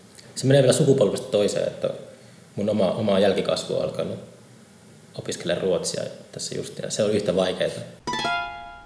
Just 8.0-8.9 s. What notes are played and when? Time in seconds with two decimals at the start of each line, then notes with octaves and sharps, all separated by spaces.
8.07 B5
8.13 A5
8.19 G#5
8.25 F5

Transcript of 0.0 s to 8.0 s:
se menee vielä sukupolvesta toiseen, että mun oma, oma jälkikasvu on alkanut opiskella ruotsia tässä just, ja se on yhtä vaikeaa,